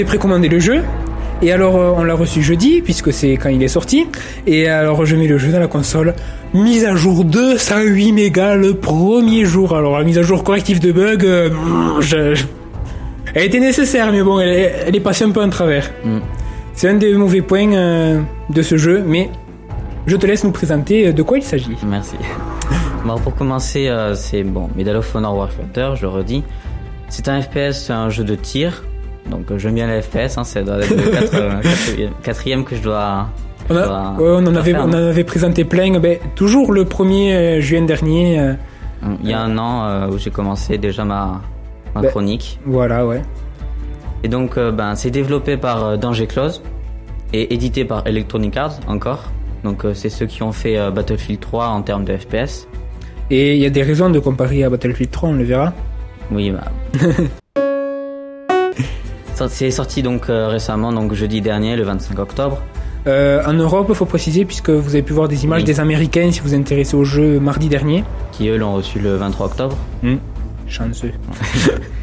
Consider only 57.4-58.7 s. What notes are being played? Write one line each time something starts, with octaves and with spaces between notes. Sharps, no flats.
C#4
F#4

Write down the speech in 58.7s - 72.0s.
C'est sorti donc récemment, donc jeudi dernier, le 25 octobre. En Europe, il faut préciser, puisque vous avez pu voir des images Oui. des Américains si vous vous intéressez au jeu mardi dernier. qui eux l'ont reçu le 23 octobre. Chanceux.